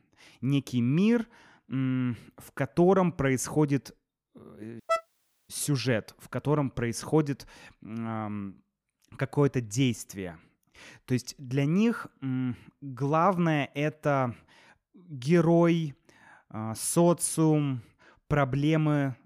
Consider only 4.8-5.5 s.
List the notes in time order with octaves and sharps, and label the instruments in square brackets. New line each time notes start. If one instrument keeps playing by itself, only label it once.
[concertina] E5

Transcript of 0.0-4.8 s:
некий мир, в котором происходит э,